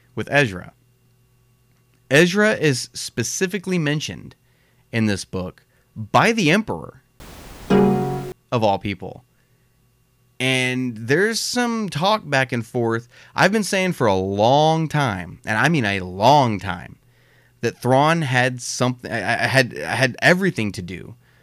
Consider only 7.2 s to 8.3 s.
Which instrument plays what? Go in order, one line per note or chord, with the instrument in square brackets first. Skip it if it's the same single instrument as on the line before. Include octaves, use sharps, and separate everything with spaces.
[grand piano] C#3 F#3 F#4 [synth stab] G3 A#3 G#4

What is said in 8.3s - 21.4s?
of all people. And there's some talk back and forth. I've been saying for a long time, and I mean a long time, that Thrawn had something, I had had everything to do